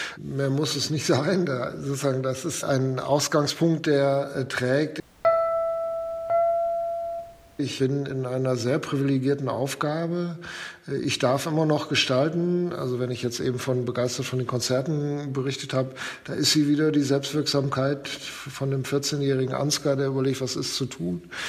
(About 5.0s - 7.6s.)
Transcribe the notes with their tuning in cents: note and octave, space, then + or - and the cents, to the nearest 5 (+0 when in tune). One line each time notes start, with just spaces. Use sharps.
E5 +10
E5 +45